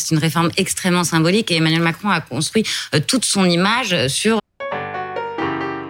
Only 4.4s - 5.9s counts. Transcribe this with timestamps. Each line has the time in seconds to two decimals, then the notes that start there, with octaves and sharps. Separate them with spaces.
4.60 C#5
4.71 G2 D3 D5
4.94 F#4
5.16 A#4
5.38 F#2 C#3 E3 G4
5.61 G4